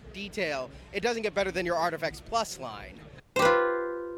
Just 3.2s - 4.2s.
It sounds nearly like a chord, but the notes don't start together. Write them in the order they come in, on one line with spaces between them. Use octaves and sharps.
C5 G4 B4 F4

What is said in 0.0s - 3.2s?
detail, it doesn't get better than your Artifacts Plus line.